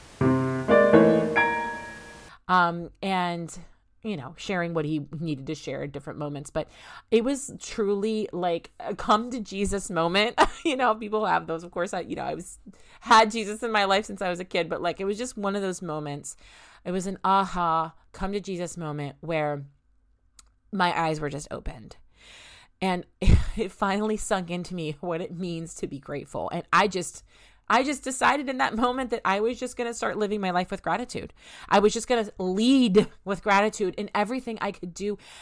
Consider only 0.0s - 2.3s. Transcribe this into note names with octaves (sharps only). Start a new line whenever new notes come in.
C3 C4
G#3 A#3 D5
E3 A3 A#3 D#4 C#5
A#5 G#6 D7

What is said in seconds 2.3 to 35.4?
Um, and, you know, sharing what he needed to share at different moments. But it was truly like a come to Jesus moment. you know, people have those. Of course, I, you know, I was, had Jesus in my life since I was a kid, but like it was just one of those moments. It was an aha, come to Jesus moment where my eyes were just opened. And it finally sunk into me what it means to be grateful. And I just, I just decided in that moment that I was just going to start living my life with gratitude. I was just going to lead with gratitude in everything I could do.